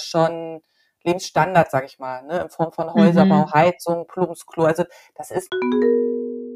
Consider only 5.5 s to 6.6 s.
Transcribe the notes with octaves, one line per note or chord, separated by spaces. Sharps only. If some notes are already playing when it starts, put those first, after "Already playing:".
F#4
B3
G#4
A#4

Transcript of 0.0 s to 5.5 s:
schon Lebensstandard, sag ich mal, ne, in Form von Häuserbau, mhm. Heizung, Plumpsklo. Also das ist